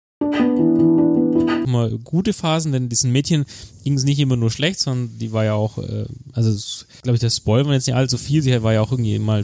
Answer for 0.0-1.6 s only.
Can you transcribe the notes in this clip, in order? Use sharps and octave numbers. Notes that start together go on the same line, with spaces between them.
D4
B3
E3
E3
D4
B3
E4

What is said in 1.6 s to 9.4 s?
immer gute Phasen, denn diesen Mädchen ging es nicht immer nur schlecht, sondern die war ja auch, äh, also glaube ich, das spoilern wir jetzt nicht allzu viel, sie war ja auch irgendwie mal